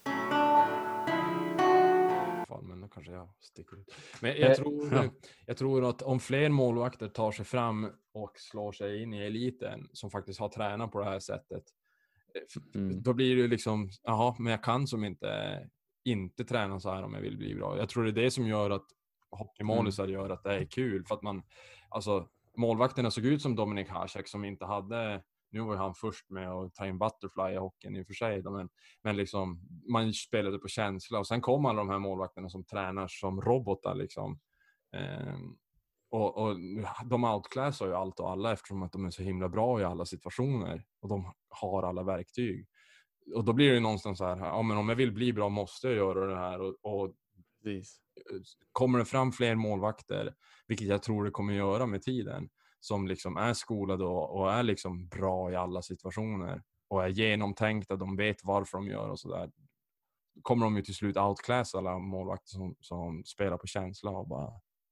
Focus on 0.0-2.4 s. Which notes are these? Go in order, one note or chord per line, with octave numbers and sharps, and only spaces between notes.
A2 F#3 A3 C#4
D4
A2 F#3 A3
D3 F3 G#3 E4
D3 F3 G#3 F#4
A#2 F3 A3